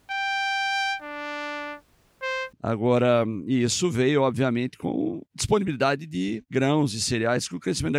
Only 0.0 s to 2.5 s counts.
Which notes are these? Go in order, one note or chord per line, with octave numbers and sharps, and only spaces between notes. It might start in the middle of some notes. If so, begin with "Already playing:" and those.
G5
D4
C5